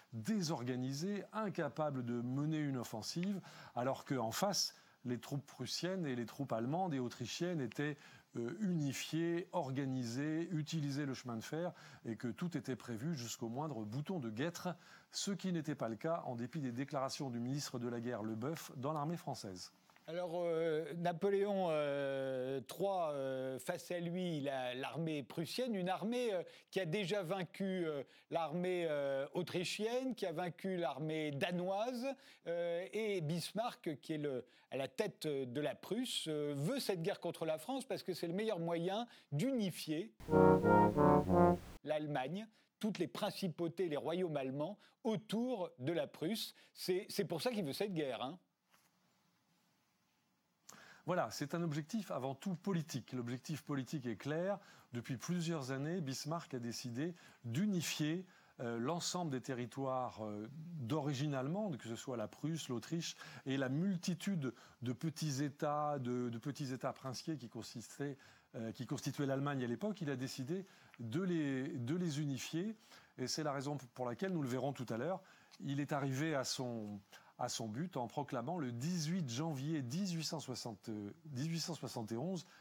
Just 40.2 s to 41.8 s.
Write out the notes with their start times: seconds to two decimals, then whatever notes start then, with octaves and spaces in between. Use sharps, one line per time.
40.30 F#2 D#3 F#3 A#4
40.62 G#2 F3 A#4
40.93 F2 D3 F#3
41.26 F#2 F3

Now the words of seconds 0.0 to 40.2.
désorganisées, incapables de mener une offensive, alors qu'en face, les troupes prussiennes et les troupes allemandes et autrichiennes étaient euh, unifiées, organisées, utilisaient le chemin de fer et que tout était prévu jusqu'au moindre bouton de guêtre, ce qui n'était pas le cas en dépit des déclarations du ministre de la Guerre Leboeuf dans l'armée française. Alors, euh, Napoléon III, euh, euh, face à lui, l'armée prussienne, une armée qui a déjà vaincu l'armée autrichienne, qui a vaincu l'armée danoise, et Bismarck, qui est à la tête de la Prusse, veut cette guerre contre la France parce que c'est le meilleur moyen d'unifier